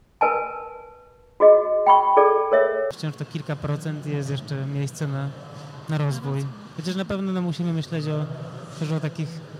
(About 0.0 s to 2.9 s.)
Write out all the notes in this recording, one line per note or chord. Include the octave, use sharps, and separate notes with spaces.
A#4 B4 G#5 A5
F#4 G#4 D#5
G5 B5 C#6
G#4 A4 D5
A#4 C#5 E5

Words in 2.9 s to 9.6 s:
wciąż to kilka procent i jest jeszcze miejsce na, na rozwój. Chociaż na pewno no, musimy myśleć o, też o takich